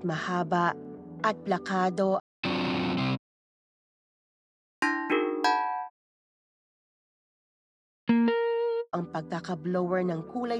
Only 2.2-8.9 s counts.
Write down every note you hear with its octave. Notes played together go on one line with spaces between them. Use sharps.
F#3 C4 D4 F4 F#4
C3 G3 C4
D4 E4 C6 G6 A#6
D4 D#4 F#4 G#4 A#4
F#5 A5 B5 G6 G#6
A#3
A#4